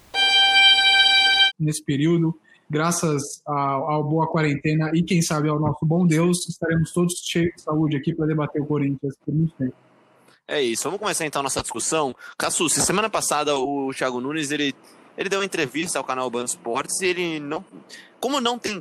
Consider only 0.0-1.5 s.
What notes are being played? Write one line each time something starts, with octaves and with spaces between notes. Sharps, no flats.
G5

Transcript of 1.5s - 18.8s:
nesse período graças à boa quarentena e, quem sabe, ao nosso bom Deus, estaremos todos cheios de saúde aqui para debater o Corinthians por muito tempo. É isso, vamos começar então a nossa discussão. Cassus, semana passada o Thiago Nunes, ele, ele deu uma entrevista ao canal Band Sports e ele não, como não tem